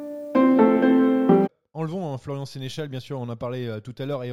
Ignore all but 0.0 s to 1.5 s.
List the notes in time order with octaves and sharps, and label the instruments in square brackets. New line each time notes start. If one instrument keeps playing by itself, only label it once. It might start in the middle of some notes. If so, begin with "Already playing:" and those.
Already playing: [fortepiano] D4
C4 C5
A3 A4
C4 C5
G3 G4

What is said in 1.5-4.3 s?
Enlevons hein, Florian Sénéchal, bien sûr, on en a parlé euh, tout à l'heure et